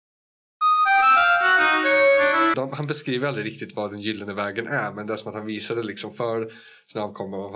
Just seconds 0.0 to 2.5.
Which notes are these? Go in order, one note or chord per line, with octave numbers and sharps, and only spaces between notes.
D#6
G5
E6
F5
F#4
D#4
C#5
D4
E4